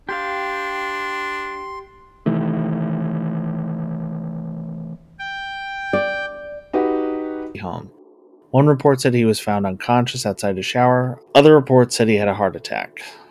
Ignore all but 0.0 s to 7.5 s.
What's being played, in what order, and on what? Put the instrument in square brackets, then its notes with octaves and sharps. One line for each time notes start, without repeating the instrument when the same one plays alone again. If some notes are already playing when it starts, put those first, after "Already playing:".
[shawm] D4 [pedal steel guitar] G4 F5 [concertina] C6
[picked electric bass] C3 D#3 E3 A3
[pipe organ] G5
[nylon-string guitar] D5
[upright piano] D#4 F#4 G4 B4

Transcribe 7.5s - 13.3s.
home. One report said he was found unconscious outside a shower. Other reports said he had a heart attack.